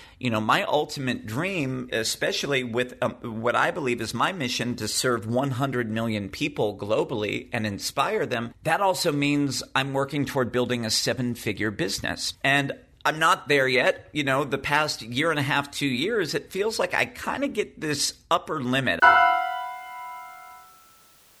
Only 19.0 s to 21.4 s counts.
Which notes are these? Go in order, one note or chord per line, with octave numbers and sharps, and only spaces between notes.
F5 F#5 B5 E6 F#6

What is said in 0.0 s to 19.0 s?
you know, my ultimate dream, especially with um, what I believe is my mission to serve 100 million people globally and inspire them, that also means I'm working toward building a seven figure business. And I'm not there yet. You know, the past year and a half, two years, it feels like I kind of get this upper limit.